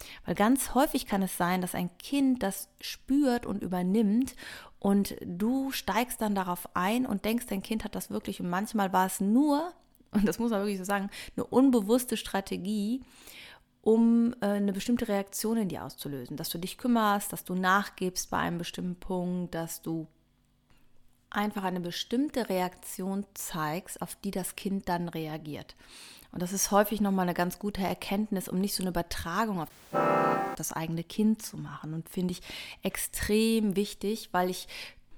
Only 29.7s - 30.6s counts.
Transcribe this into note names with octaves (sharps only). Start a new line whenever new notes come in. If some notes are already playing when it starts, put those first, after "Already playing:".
D3 E3 F3 G3 A#3 C4